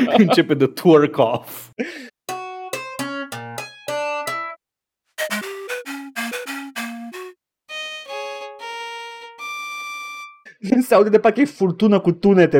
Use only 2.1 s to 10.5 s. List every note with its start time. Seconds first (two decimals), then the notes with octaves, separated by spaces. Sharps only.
2.29 F#4
2.73 C5
2.99 C#4
3.32 A#2
3.58 G#5
3.88 D4
4.27 E4
5.19 D#5
5.31 G#3
5.42 G4
5.69 B4
5.86 C#4
6.16 A#3
6.33 B4
6.47 C#4
6.76 A#3
7.13 F#4
7.69 D#5
8.07 G#4 C#5
8.60 A#4
9.39 D6